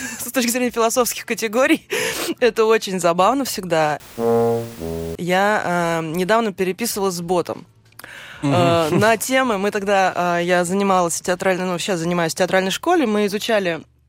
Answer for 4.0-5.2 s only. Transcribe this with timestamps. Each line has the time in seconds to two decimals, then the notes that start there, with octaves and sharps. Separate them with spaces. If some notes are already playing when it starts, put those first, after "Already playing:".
4.18 A#2
4.78 E2